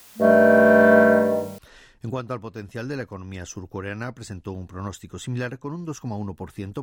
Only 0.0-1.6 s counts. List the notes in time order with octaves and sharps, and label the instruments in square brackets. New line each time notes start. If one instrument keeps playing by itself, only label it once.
[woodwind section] G2 D#3 G3 A3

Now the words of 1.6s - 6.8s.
En cuanto al potencial de la economía surcoreana, presentó un pronóstico similar con un 2,1%